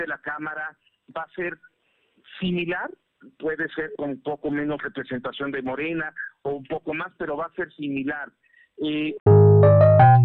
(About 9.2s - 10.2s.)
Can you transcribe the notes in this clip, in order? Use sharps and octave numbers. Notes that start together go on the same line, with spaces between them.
G#2 D#3 G#4
D5
D#5
B2 G5